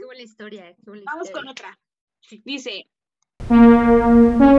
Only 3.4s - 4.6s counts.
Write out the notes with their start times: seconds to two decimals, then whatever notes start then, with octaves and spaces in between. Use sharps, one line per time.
3.50 A#3
4.39 C#4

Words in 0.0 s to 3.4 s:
buena historia, qué buena Vamos con otra. Dice,